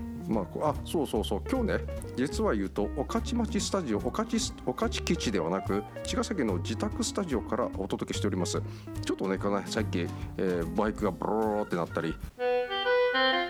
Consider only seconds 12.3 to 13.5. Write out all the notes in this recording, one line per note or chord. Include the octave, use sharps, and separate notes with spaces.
B3
G4
B4
C4
F4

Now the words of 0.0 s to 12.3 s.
まあ、あそうそうそう。今日ね実は言うと御徒町スタジオ御徒基地ではなく茅ヶ崎の自宅スタジオからお届けしております。ちょっとねさっき、えー、バイクがブローってなったり、